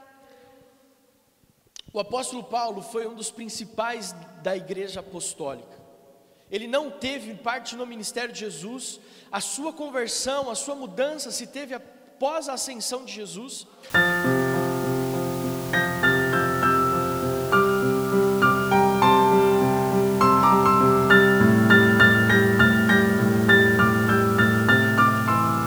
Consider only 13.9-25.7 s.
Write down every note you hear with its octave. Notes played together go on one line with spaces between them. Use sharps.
F3 F6 A6
C3
F3
C3
F3
C3
F3 G6 A#6
C3 F6 A6
F3 E6 G6
C3 E6 G6
F3
C3
G3 D6 F6
C3
G3
C3 D6 F6
G3 G5 A#5
C3 A5 C6
G3
C3
G3
C3 C6 E6
A#5 D6
G3
C6 E6
C3
G3 F6 A6
A2
G3 F6 A6
A2 F6 A6
G3 G6 A#6
A2 F6 A6
G3 G6 A#6
A2
G3 F6 A6
A2 D6 F6
G3 E6 G6
A2 F6 A6
C3 F6 A6
C3 D6 F6
E3 C6 E6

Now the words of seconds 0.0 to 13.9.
O apóstolo Paulo foi um dos principais da igreja apostólica. Ele não teve parte no ministério de Jesus, a sua conversão, a sua mudança se teve após a ascensão de Jesus,